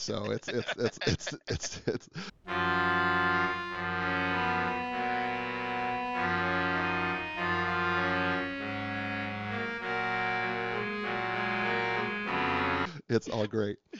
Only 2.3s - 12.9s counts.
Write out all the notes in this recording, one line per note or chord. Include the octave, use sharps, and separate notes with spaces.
F#2 F3 F4
F#2 F3
C#4
B3
B3
A#2 F#3
F#2 F3 C#4
C#4
D#4
F#2 F3 F4
F4
C#4
G#2 F#3
A#3
A#2 F#3 A#3
F#3
G#3
A#2 F#3
G#3
A#3
G#3
F2 C#3 F#3 B3
C#4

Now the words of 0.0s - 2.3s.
So it's it's it's it's it's it's,